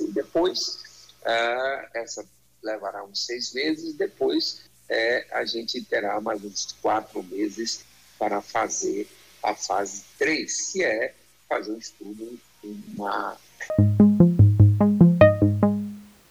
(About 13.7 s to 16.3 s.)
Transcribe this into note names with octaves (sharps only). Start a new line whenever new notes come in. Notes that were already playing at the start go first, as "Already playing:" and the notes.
Already playing: D#5
G#2
G#3
F3
G#2
G#2
G#3
F3
G#2 D#5
G#2
G#3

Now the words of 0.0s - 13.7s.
E depois, uh, essa levará uns seis meses, depois é, a gente terá mais uns quatro meses para fazer a fase 3, que é fazer um estudo em uma